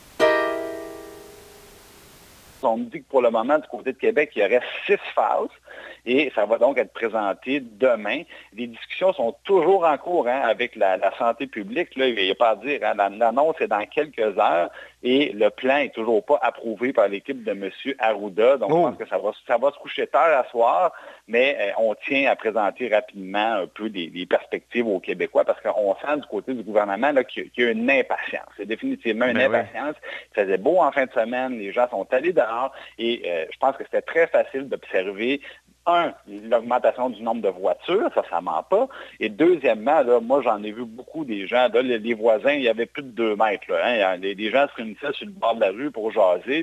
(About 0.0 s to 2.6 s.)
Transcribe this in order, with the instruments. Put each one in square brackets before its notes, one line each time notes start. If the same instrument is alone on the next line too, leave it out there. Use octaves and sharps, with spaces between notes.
[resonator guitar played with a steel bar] E4 G4 G#4 A#4 D#5 E5